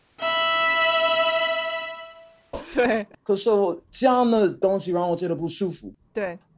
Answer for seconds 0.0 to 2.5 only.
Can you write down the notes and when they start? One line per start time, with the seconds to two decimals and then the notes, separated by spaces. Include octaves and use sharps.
0.20 E5 B5